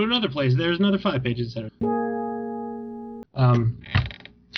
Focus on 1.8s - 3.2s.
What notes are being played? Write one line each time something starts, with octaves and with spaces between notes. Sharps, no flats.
A#3 G#4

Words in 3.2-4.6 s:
Um,